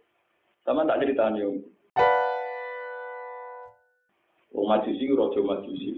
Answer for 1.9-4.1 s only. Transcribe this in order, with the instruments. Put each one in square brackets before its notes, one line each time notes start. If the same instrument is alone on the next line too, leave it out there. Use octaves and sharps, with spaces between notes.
[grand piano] B4 D5 F5 F#5 A5